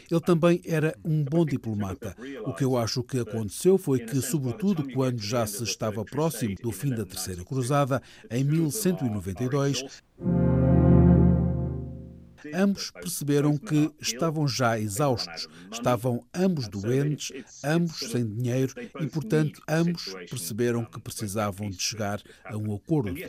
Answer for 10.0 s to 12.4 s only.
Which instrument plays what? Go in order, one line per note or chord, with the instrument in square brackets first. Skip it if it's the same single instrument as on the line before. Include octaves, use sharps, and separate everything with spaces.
[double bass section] D#2 C3 F3